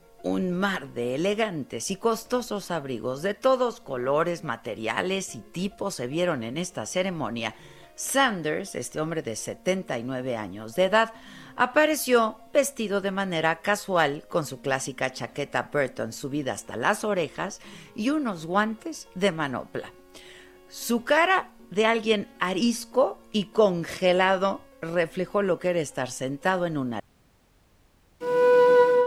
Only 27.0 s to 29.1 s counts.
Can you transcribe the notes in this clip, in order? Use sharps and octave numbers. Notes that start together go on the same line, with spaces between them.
B4